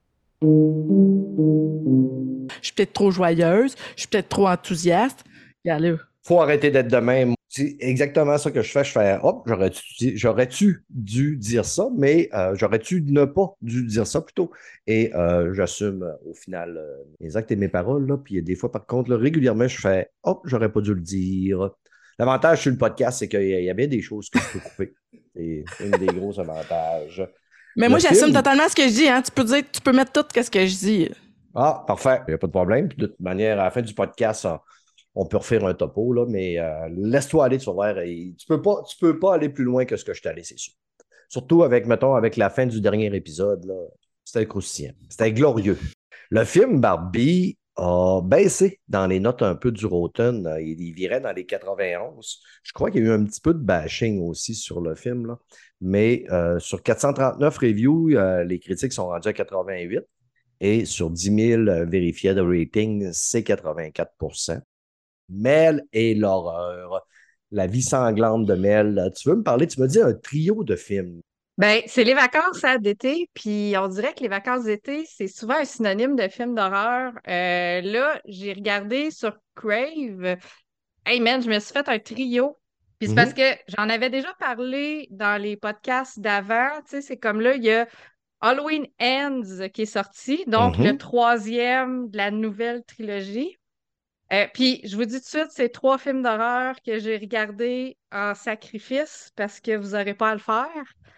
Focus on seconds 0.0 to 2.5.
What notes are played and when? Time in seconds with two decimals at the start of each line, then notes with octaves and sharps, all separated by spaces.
0.42 D#3
0.89 G3
1.38 D#3
1.86 C3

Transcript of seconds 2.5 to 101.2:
Je suis peut-être trop joyeuse, je suis peut-être trop enthousiaste. Regarde là. faut arrêter d'être de même. C'est exactement ça que je fais. Je fais, hop, j'aurais-tu dû dire ça, mais euh, j'aurais-tu ne pas dû dire ça plutôt? Et euh, j'assume euh, au final euh, mes actes et mes paroles. Là. Puis des fois, par contre, là, régulièrement, je fais, hop, j'aurais pas dû le dire. L'avantage sur le podcast, c'est qu'il y y avait des choses que je peux couper. C'est un des gros avantages. Mais Le moi j'assume totalement ce que je dis hein. Tu peux dire tu peux mettre tout ce que je dis. Ah, parfait. Il n'y a pas de problème. Puis de toute manière, à la fin du podcast, on, on peut refaire un topo, là, mais euh, laisse-toi aller, tu vas voir. et tu peux pas, tu peux pas aller plus loin que ce que je t'ai c'est sûr. Surtout avec, mettons, avec la fin du dernier épisode. C'était croustillant. C'était glorieux. Le film Barbie a baissé dans les notes un peu du Rotten. Il, il virait dans les 91. Je crois qu'il y a eu un petit peu de bashing aussi sur le film. Mais euh, sur 439 reviews, euh, les critiques sont rendues à 88. Et sur 10 000 euh, vérifiés de rating, c'est 84% Mel et l'horreur. La vie sanglante de Mel. Tu veux me parler, tu m'as dit un trio de films. Ben, c'est les vacances hein, d'été, puis on dirait que les vacances d'été, c'est souvent un synonyme de film d'horreur. Euh, là, j'ai regardé sur Crave. Hey man, je me suis fait un trio. Puis c'est parce Mhm. que j'en avais déjà parlé dans les podcasts d'avant. Tu sais, c'est comme là, il y a Halloween Ends qui est sorti, donc le troisième de la nouvelle trilogie. Euh, puis je vous dis tout de suite, c'est trois films d'horreur que j'ai regardés en sacrifice parce que vous n'aurez pas à le faire.